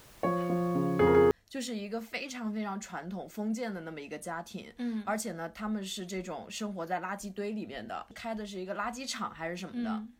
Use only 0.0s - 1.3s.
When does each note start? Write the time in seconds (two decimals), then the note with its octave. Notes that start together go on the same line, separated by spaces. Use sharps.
0.23 F3 C#5
0.50 F3
0.75 C#3
0.99 F2 G#4
1.07 A#4
1.15 G#4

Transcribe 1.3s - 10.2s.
就是一个非常非常传统封建的那么一个家庭。嗯，而且呢，他们是这种生活在垃圾堆里面的，开的是一个垃圾场还是什么的。